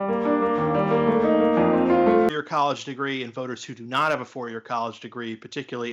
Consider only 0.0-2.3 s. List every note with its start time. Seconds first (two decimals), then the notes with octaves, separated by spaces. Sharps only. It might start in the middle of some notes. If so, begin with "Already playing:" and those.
Already playing: G3
0.09 A#3
0.25 D4
0.42 A#3
0.58 D#2
0.74 G3
0.91 A#3
1.07 A3
1.23 D#4
1.40 A#3
1.57 F2
1.73 C4
1.90 F4
2.06 A3